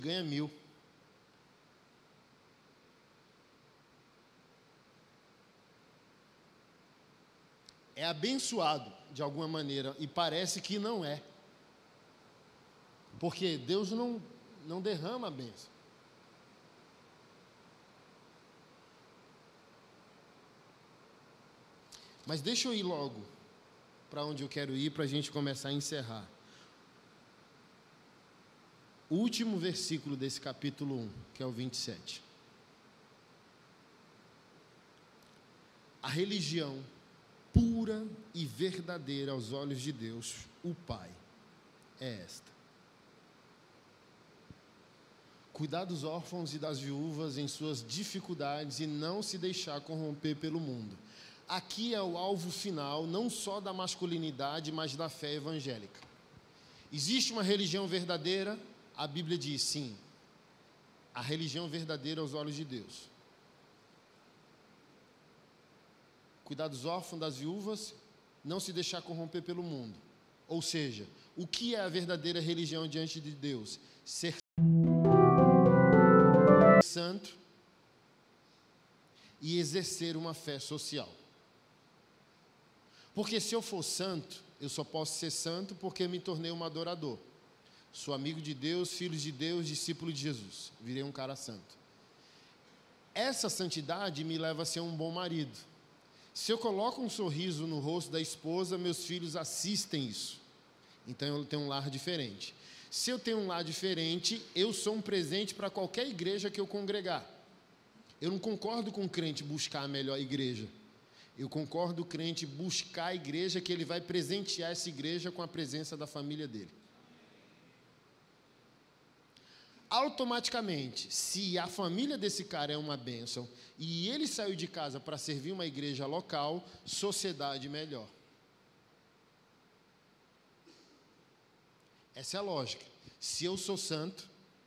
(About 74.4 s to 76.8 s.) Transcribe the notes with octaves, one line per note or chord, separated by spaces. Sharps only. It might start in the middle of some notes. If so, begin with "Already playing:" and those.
E3
B3 E4
G4
C3 F#4
F#3 B3 C5
C3 B4
F#3 B3 A4
D3 A4
C5
G3 D4 D5
E5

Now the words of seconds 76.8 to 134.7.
santo e exercer uma fé social. Porque se eu for santo, eu só posso ser santo porque me tornei um adorador. Sou amigo de Deus, filho de Deus, discípulo de Jesus. Virei um cara santo. Essa santidade me leva a ser um bom marido. Se eu coloco um sorriso no rosto da esposa, meus filhos assistem isso. Então eu tenho um lar diferente. Se eu tenho um lar diferente, eu sou um presente para qualquer igreja que eu congregar. Eu não concordo com o crente buscar a melhor igreja. Eu concordo o crente buscar a igreja que ele vai presentear essa igreja com a presença da família dele. Automaticamente, se a família desse cara é uma bênção e ele saiu de casa para servir uma igreja local, sociedade melhor. Essa é a lógica. Se eu sou santo,